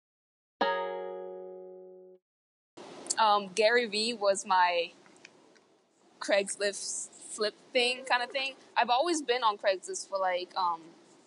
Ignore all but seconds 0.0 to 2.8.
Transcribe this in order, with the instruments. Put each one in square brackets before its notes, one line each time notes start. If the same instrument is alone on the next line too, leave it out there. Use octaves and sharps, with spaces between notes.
[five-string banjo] F#3 G#4 A#4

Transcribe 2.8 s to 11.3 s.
um, Gary Vee was my Craigslist flip thing kind of thing. I've always been on Craigslist for like um,